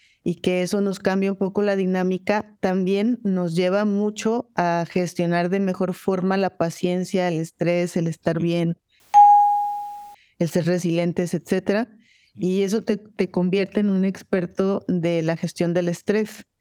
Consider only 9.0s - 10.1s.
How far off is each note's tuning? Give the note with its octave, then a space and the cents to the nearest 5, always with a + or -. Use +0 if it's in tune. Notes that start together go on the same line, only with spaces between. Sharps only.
G#5 -15